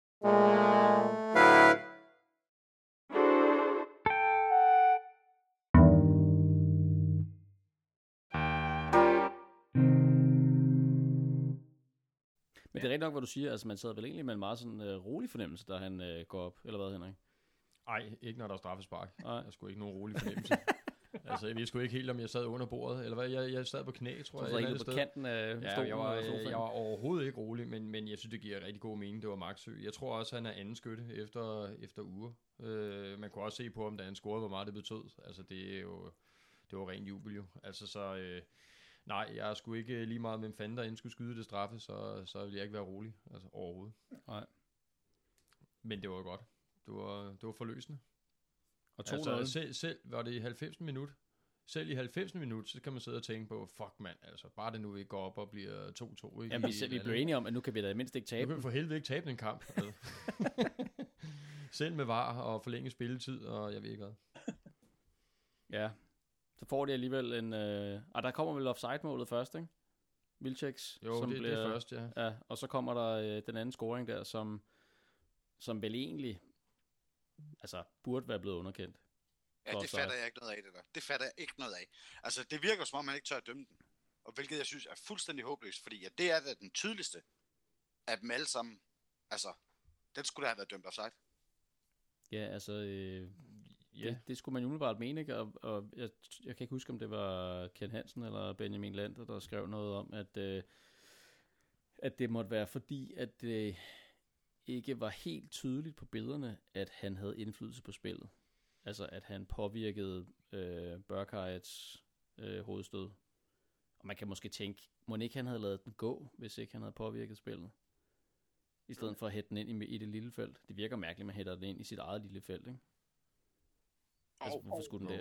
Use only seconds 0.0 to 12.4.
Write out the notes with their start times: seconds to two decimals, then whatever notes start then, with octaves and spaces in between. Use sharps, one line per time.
0.24 A#2 G#3 A3
1.35 A2 D3 F#3 E4 B4 F5
3.11 D4 E4 F#4 G#4 A4 C5
4.06 A4 G5
4.51 F#5
5.74 E2 G2 D#3
8.34 D#2 G5
8.93 G3 C#4 F4 G4 A#4 G5
9.75 C3 D#3 C4